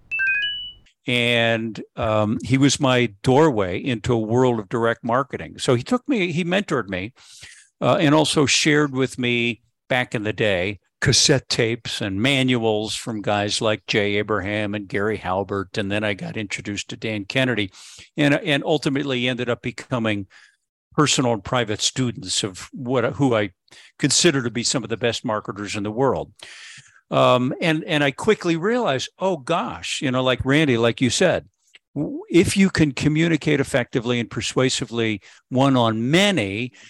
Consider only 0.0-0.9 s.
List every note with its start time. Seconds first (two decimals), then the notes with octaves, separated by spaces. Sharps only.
0.11 E7
0.19 G6
0.27 D#7
0.35 G#6
0.42 F#7